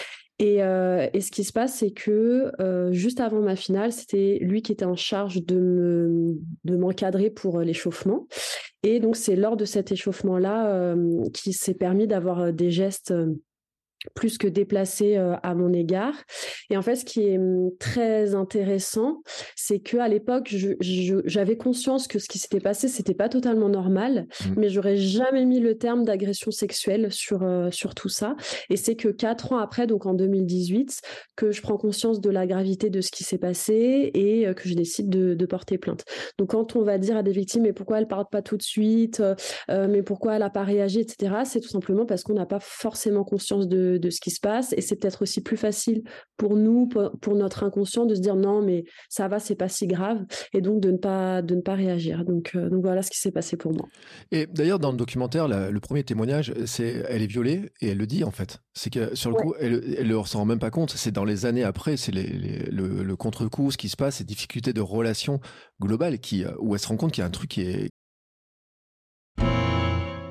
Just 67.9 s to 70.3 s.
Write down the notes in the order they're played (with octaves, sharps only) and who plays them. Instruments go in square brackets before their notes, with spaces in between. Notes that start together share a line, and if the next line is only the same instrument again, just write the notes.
[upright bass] F2 A#2 [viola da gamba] E3 C4 C#5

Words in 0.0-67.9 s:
Et, et, ce qui se passe, c'est que juste avant ma finale, c'était lui qui était en charge de me de m'encadrer pour l'échauffement. Et donc, c'est lors de cet échauffement-là qu'il s'est permis d'avoir des gestes plus que déplacé euh, à mon égard. Et en fait, ce qui est hum, très intéressant, c'est que à l'époque, j'avais conscience que ce qui s'était passé, c'était pas totalement normal, mmh. mais j'aurais jamais mis le terme d'agression sexuelle sur euh, sur tout ça. Et c'est que quatre ans après, donc en 2018, que je prends conscience de la gravité de ce qui s'est passé et euh, que je décide de, de, porter plainte. Donc quand on va dire à des victimes, mais pourquoi elle parle pas tout de suite, mais pourquoi elle a pas réagi, etc., c'est tout simplement parce qu'on n'a pas forcément conscience de de, ce qui se passe. Et c'est peut-être aussi plus facile pour nous, pour, notre inconscient, de se dire non, mais ça va, c'est pas si grave, et donc de ne pas de ne pas réagir. Donc, euh, donc voilà ce qui s'est passé pour moi. Et d'ailleurs, dans le documentaire, le premier témoignage, c'est elle est violée et elle le dit en fait. C'est que sur le coup, elle, elle ne s'en rend même pas compte. C'est dans les années après, c'est le, contre-coup, ce qui se passe, ces difficultés de relation globale qui, euh, où elle se rend compte qu'il y a un truc qui est,